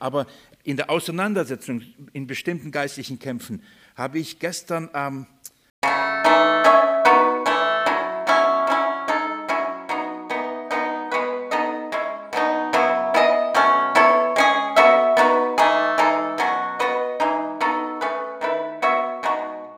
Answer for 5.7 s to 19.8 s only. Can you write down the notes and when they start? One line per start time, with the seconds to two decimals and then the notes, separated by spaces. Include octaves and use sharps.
5.83 C#3 F#3 A3
6.24 E3 A3 D#4
6.64 C#4 G#4 C#5 E5
7.05 B3 D#4 F#4 B4
7.46 E3 A3 E4
7.86 F#3 C#4 E4
8.27 B2 F#3 C#4 E4
8.67 F#3 C#4 E4
9.08 G#3 D#4 A4
9.48 F#3 C#4 E4
9.89 F#3 B3 D#4
10.30 E3 B3 D#4
10.71 B2 G#3 B3 D#4
11.12 G#3 B3 F#4 B4
11.51 B3 D#4 A4 D#5
11.92 G#3 C#4 E4
12.33 B2 F#3 B3 D#4
12.73 C#3 F#3 B3 E4
13.14 B3 E4 G#4 D#5
13.54 B2 F#3 A3 C#4
13.95 B3 E4 A4 C#5
14.36 G#3 C#4 G#4
14.76 B3 F#4 A4 E5
15.17 B3 D#4 F#4 B4
15.58 E3 A3 D#4 G#4
15.98 E3 G#3 D#4 A4
16.38 B2 F#3 C#4 F#4
16.79 B3 F#4 B4 D#5
17.20 E3 G#3 D#4
17.61 B3 D#4 F#4 A4
18.01 A3 C#4 G#4 B4
18.41 D#3 A3 E4 B4
18.82 B3 F#4 C#5 E5
19.23 B2 G#3 D#4 F#4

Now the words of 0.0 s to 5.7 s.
Aber in der Auseinandersetzung, in bestimmten geistlichen Kämpfen, habe ich gestern ähm,